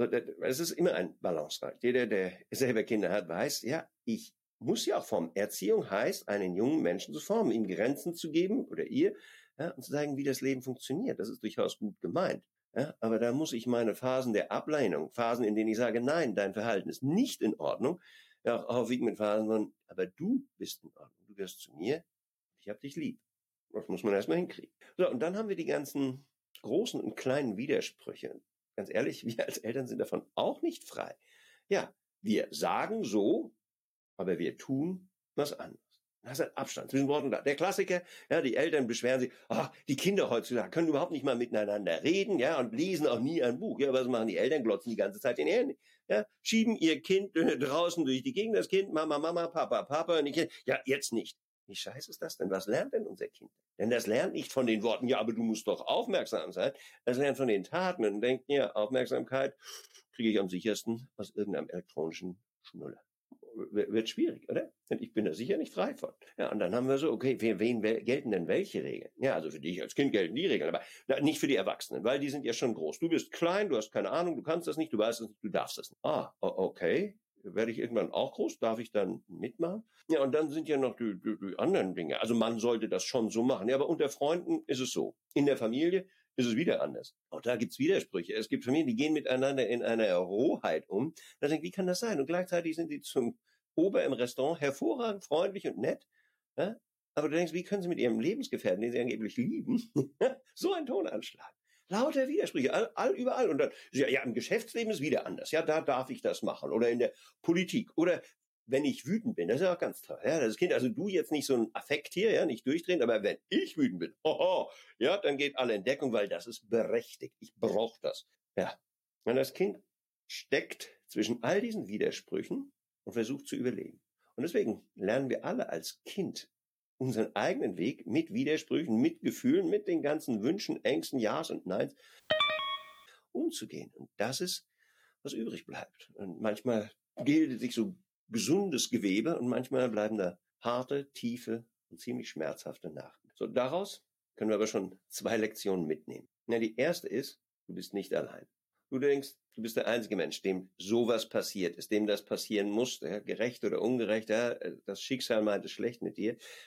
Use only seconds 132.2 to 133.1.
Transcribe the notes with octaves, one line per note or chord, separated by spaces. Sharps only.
D#5
D6
D#5
C#6